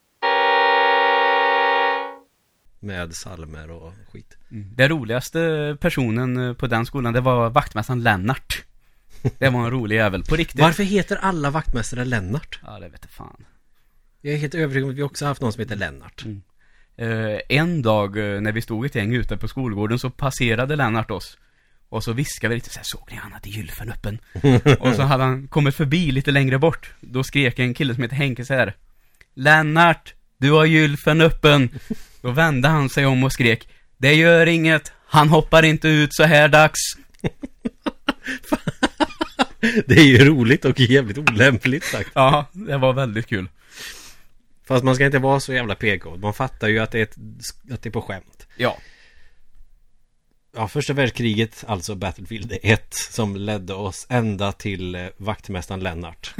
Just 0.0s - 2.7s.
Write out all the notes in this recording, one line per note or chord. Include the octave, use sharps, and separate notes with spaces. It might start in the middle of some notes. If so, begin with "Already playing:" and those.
C#4 G4 A#4 B4 C#5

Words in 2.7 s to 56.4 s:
Med salmer och skit. Den roligaste personen eh, på den skolan, det var vaktmästaren Lennart. Det var en rolig jävel, på riktigt. Varför heter alla vaktmästare Lennart? Ja, det vet jag fan. Jag är helt övertygad om att vi också har haft någon som heter Lennart. Mm. Eh, en dag eh, när vi stod ett gäng ute på skolgården så passerade Lennart oss. Och så viskade vi lite så här, såg ni han hade gylfen öppen? och så hade han kommit förbi lite längre bort. Då skrek en kille som heter Henke så här. Lennart, du har gylfen öppen. Då vände han sig om och skrek. Det gör inget, han hoppar inte ut så här dags. Det är ju roligt och jävligt olämpligt sagt. Ja, det var väldigt kul. Fast man ska inte vara så jävla PK. Man fattar ju att det är, ett, att det är på skämt. Ja. Ja, första världskriget, alltså Battlefield 1, som ledde oss ända till eh, vaktmästaren Lennart.